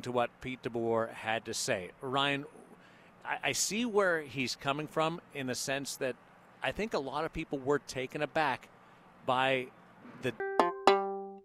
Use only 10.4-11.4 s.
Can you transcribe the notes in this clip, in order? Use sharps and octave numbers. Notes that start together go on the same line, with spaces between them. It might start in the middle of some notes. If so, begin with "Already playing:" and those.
Already playing: G4
F3
G3